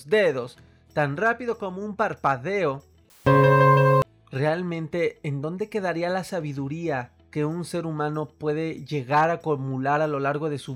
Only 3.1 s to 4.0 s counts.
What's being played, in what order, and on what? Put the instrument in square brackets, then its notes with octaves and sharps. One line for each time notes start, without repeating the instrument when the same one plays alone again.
[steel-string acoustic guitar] C#3 [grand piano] C5
[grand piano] C5
C5
C5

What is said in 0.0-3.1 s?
dedos, tan rápido como un parpadeo?